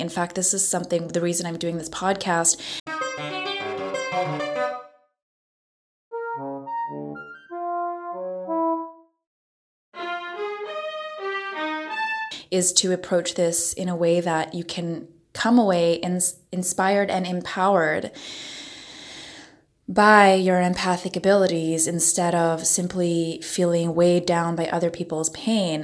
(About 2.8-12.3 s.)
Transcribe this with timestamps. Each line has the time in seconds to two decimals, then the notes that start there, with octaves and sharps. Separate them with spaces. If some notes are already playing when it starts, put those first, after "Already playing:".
2.87 D#4
3.01 C5
3.17 D3
3.30 F#4
3.45 G4
3.60 G#2
3.77 F#2
3.94 C5
4.12 F3
4.25 D3
4.40 D5
4.55 B3
6.13 A#4
6.36 C#3
6.67 A#5
6.87 D2
7.16 F6
7.34 G6
7.52 F4
8.13 F#3
8.48 E4
9.97 F4
10.36 G#4
10.65 D#5
11.21 G4
11.55 D#4
11.90 A5